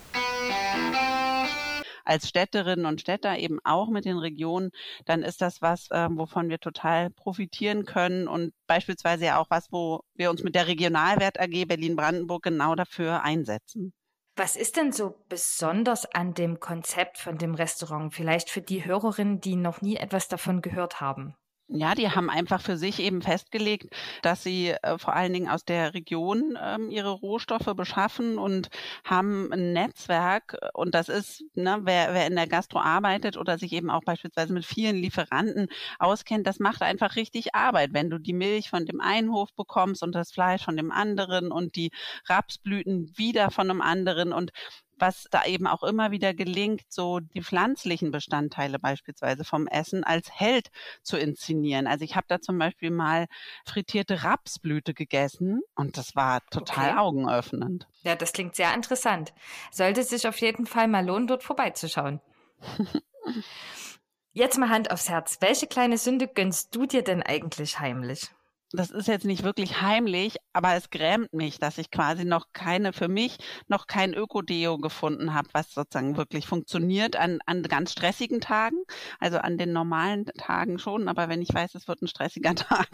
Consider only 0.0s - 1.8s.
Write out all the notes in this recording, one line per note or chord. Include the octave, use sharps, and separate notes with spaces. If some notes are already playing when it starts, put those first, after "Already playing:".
B3
G3
E2
C4
D4